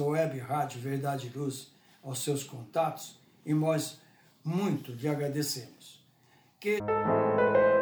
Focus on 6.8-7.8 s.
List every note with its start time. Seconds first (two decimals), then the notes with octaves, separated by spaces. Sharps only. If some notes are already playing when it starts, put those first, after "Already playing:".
Already playing: G#2
6.88 A4
7.05 A2 E3 G#3 C4 E4
7.38 B4
7.55 C5